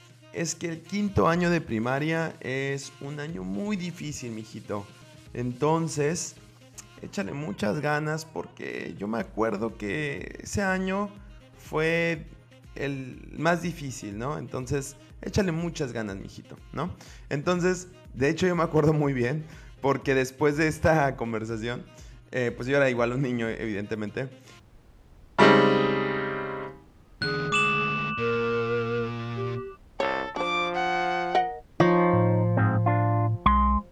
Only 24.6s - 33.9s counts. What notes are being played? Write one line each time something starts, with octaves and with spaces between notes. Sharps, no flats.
C#3 G3 G#3 C4 D#4
E2 D3 G#4 F#6
D2 G#3 D6 E7 F#7
A#2 A#4
G4
C2 A4 C#5
F3 D4 C5 D6
F#5
A#4 D#5 F#5
F3 D#4 C#5
A2
G#2 G#3 C4
D4 F4
B1 G#3 C6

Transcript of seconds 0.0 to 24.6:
es que el quinto año de primaria es un año muy difícil, mijito. Entonces, échale muchas ganas porque yo me acuerdo que ese año fue el más difícil, ¿no? Entonces, échale muchas ganas, mijito, ¿no? Entonces, de hecho, yo me acuerdo muy bien porque después de esta conversación, eh, pues yo era igual un niño, evidentemente.